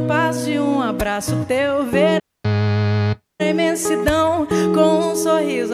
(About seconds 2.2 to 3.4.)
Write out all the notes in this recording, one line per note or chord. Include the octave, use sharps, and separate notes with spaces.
G#2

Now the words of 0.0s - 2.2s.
paz de um abraço teu, ver